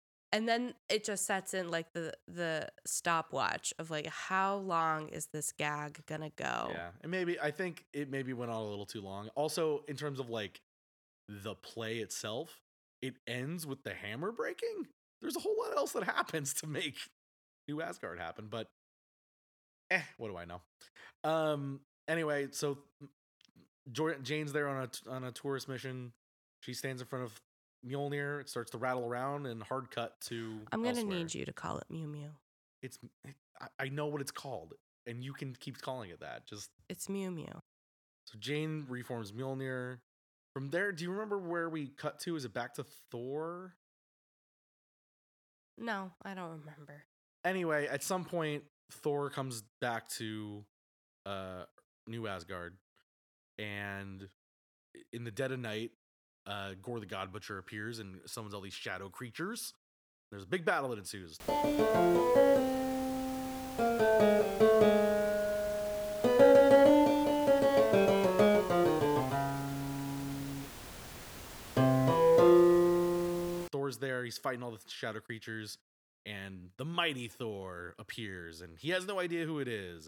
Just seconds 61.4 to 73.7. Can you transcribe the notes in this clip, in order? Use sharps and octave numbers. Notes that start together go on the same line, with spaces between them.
D4
D4
A3
F3
B3
C#4
C4
A#3
A3
G#3
G3
A3
G#3
B3
C#4
C#4
C#4
D4
D4
D4
C#4
C#4
A3
G3
G3
F#3
G#3
F#3
F3
D#3
D3
C3
C#3
C3
E3
F3